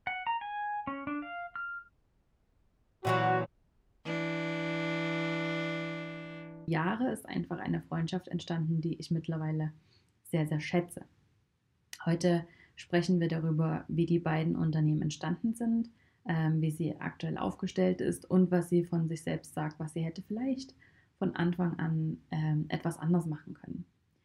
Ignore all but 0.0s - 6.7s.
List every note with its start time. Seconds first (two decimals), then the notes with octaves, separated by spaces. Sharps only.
0.07 F#5
0.27 A#5
0.41 G#5
0.87 C#4
1.07 D4
1.22 F5
1.56 F6
3.05 A#2 E3 F#3 F#4
4.05 E3 D4